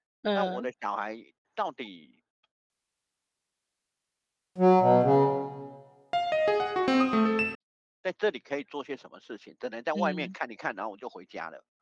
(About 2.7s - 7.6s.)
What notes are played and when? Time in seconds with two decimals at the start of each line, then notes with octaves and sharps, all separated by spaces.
4.58 F#3
4.80 B2
5.03 C#3
6.13 F5
6.32 D#5
6.48 G#4
6.60 F#5
6.76 F#4
6.88 C4
7.00 D#6
7.13 A3
7.25 A4
7.39 E7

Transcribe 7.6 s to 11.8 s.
在这里可以做些什么事情？只能在外面看一看，然后我就回家了。